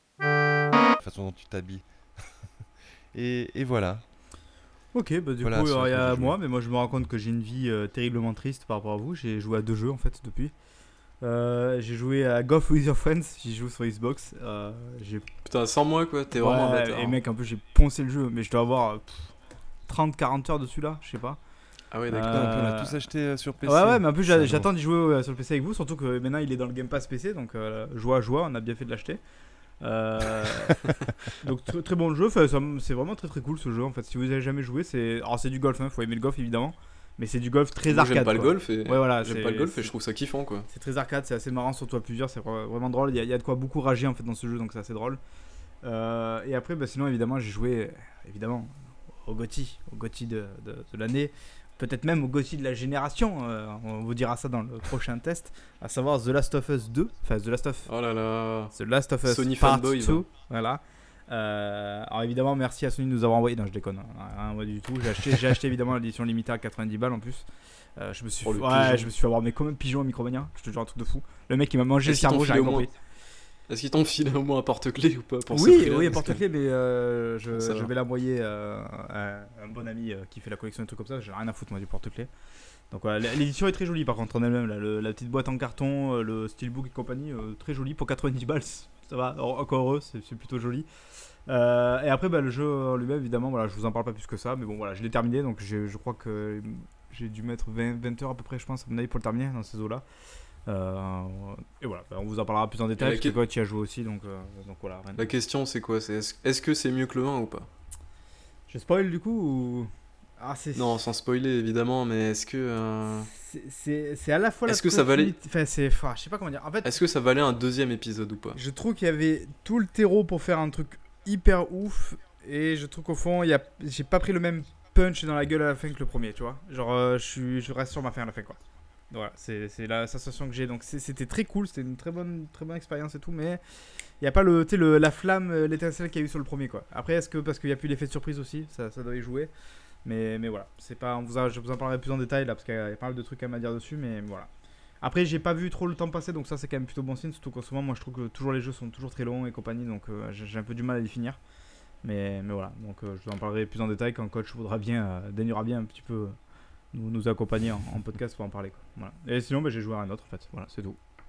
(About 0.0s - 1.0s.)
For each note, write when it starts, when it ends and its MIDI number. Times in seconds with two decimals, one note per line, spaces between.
0.21 0.77 50
0.21 0.67 67
0.73 0.94 58
0.73 0.94 59
0.73 0.94 61
0.73 0.96 75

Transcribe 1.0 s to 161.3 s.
façon dont tu t'habilles. et, et voilà. Ok, bah du Voilà, coup, il y a moi, mais moi je me rends compte que j'ai une vie euh, terriblement triste par rapport à vous. J'ai joué à deux jeux en fait depuis. Euh, j'ai joué à Golf with Your Friends, j'y joue sur Xbox. Euh, Putain, sans moi quoi, t'es vraiment un bâtard. Et hein. mec, en plus, j'ai poncé le jeu, mais je dois avoir 30-40 heures dessus là, je sais pas. Ah ouais, d'accord. Euh, on a tous acheté euh, sur PC. Ouais, ouais, mais en plus, j'attends d'y jouer euh, sur le PC avec vous, surtout que maintenant il est dans le Game Pass PC, donc euh, joie, joie, on a bien fait de l'acheter. Euh, donc très, très bon jeu, Enfin, c'est vraiment très très cool ce jeu en fait. Si vous avez jamais joué, c'est alors c'est du golf, hein, faut aimer le golf évidemment, mais c'est du golf très Moi, arcade. j'aime pas le golf et Ouais, voilà, j'aime pas le golf et je trouve ça kiffant quoi. C'est très arcade, c'est assez marrant, surtout à plusieurs, c'est vra- vraiment drôle. Il y, a, il y a de quoi beaucoup rager en fait dans ce jeu, donc c'est assez drôle. Euh, et après, bah, sinon évidemment, j'ai joué euh, évidemment au GOTY, au GOTY de, de, de l'année, peut-être même au GOTY de la génération. euh, on vous dira ça dans le prochain test, à savoir The Last of Us 2, enfin The Last of, Oh là là. The Last of Us Sony Part fanboy, 2. va. Voilà. Euh, alors évidemment, merci à Sony de nous avoir envoyé. Non, je déconne, hein, rien du tout. J'ai acheté, j'ai acheté évidemment l'édition limitée à 90 balles en plus. Euh, je me suis, Oh, ouais, pigeon. je me suis fait avoir mais comme un pigeon à Micromania. Je te jure un truc de fou. Le mec il m'a mangé le cerveau, moins compris. Est-ce qu'ils t'ont filé au moins un porte-clés ou pas pour Oui, oui, Parce porte-clés, mais euh, je, vais l'envoyer euh, à un bon ami euh, qui fait la collection et trucs comme ça. J'ai rien à foutre moi du porte-clés. Donc voilà, l'édition est très jolie par contre en elle-même. là, le- La petite boîte en carton, euh, le steelbook et compagnie, très joli pour 90 balles. Ça va, en- encore heureux, c'est plutôt joli. Euh, et après, bah, le jeu en lui-même, évidemment, voilà, je vous en parle pas plus que ça, mais bon, voilà, je l'ai terminé, donc je crois que j'ai dû mettre 20, 20 heures à peu près, je pense, à mon avis, pour le terminer dans ces eaux-là. Euh, et voilà, bah, on vous en parlera plus en détail, parce que toi, tu y as joué aussi, donc, euh, donc voilà. rien de- La question c'est quoi? C'est est-ce est-ce que c'est mieux que le 1 ou pas? Je spoil du coup ou... Ah, c'est Non, sans spoiler évidemment, mais est-ce que euh, c'est- c'est c'est à la fois la Est-ce que ça valait- Enfin, c'est. je sais pas comment dire. En fait, est-ce que ça valait un deuxième épisode ou pas? je trouve qu'il y avait tout le terreau pour faire un truc hyper ouf. Et je trouve qu'au fond, il y a... j'ai pas pris le même punch dans la gueule à la fin que le premier, tu vois. Genre, euh, je, suis... je reste sur ma fin à la fin, quoi. Voilà, c'est la sensation que j'ai. Donc, c'était très cool, c'était une très bonne, très bonne expérience et tout, mais il n'y a pas le, le, la flamme, euh, l'étincelle qu'il y a eu sur le premier, quoi. Après, est-ce que parce qu'il n'y a plus l'effet de surprise aussi, ça, ça doit y jouer. Mais, mais voilà, c'est pas, on vous a- je vous en parlerai plus en détail là, parce qu'il y a pas mal de trucs à me dire dessus, mais voilà. Après, j'ai pas vu trop le temps passer, donc ça c'est quand même plutôt bon signe. Surtout qu'en ce moment, moi je trouve que toujours les jeux sont toujours très longs et compagnie, donc euh, j'ai un peu du mal à les finir. Mais, mais voilà, donc euh, je vous en parlerai plus en détail quand coach voudra bien, euh, bien un petit peu nous, nous accompagner en, en podcast pour en parler. Quoi. Voilà. Et sinon, bah, j'ai joué à un autre en fait, voilà, c'est tout.